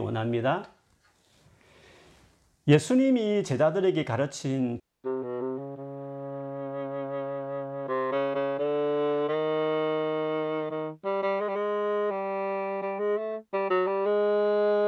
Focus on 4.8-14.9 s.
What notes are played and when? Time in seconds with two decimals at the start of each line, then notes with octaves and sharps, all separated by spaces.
5.05 C3
5.23 B2
5.41 C3
5.58 C#3
5.76 C#3
7.88 C3
8.12 C#3
8.35 C#3
8.59 D3
9.28 D#3
10.71 D#3
11.05 G3
11.22 G3
11.41 G#3
11.48 G3
11.55 G#3
12.11 G3
12.82 G3
12.99 G#3
13.17 A3
13.53 G3
13.70 F#3
13.87 G3
14.06 G#3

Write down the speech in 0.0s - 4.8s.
원합니다. 예수님이 제자들에게 가르친